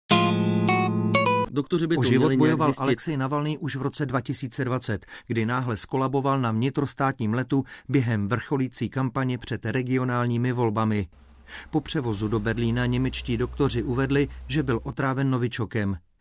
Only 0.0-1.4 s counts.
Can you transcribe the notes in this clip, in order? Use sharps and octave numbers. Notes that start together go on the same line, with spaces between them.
A2 F3 G#3 F4
F#4
C#5
B4